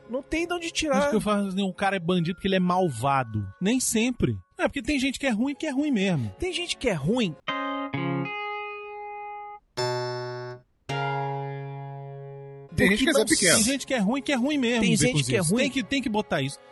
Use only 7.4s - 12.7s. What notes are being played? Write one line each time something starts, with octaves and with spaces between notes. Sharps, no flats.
C#4 C5 D#5
C#3 F3
G#4
B2 A5
C#3 A#4 F5